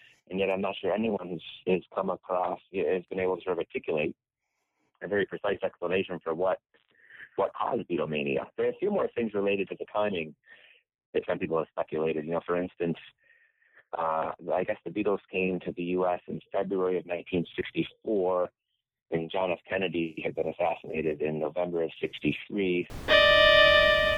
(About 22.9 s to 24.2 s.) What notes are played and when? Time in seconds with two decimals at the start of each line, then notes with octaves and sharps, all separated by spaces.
23.08 D5 D#5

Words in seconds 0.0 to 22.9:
and yet I'm not sure anyone has, has come across has been able to sort of articulate a very precise explanation for what what caused Beatlemania. There are a few more things related to the timing that some people have speculated. You know, for instance, Uh, I guess the Beatles came to the U.S. in February of 1964, and John F. Kennedy had been assassinated in November of '63.